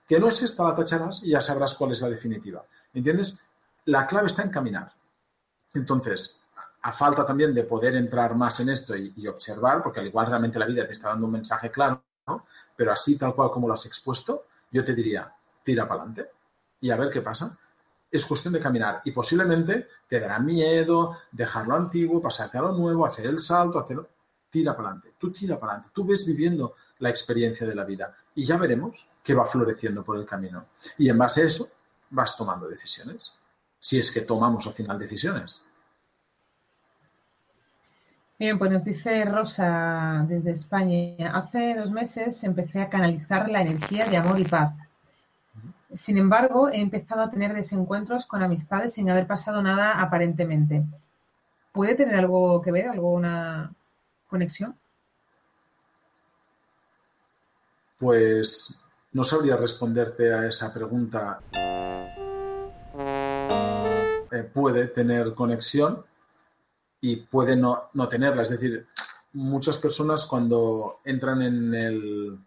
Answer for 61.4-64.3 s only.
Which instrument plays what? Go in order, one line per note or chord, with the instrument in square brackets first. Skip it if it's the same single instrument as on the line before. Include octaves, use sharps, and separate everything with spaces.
[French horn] F#2 [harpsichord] F5 A5
[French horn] G4
C#3
[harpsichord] G#2 A#3
[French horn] A4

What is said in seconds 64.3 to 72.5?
Eh, puede tener conexión y puede no, no, tenerla. Es decir, muchas personas cuando entran en el,